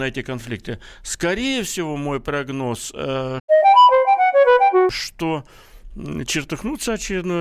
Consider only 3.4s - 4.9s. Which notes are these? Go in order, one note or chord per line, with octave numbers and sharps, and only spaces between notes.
D#5
G5
B5
C5
G5
F#5
C#5
B4
G5
F#4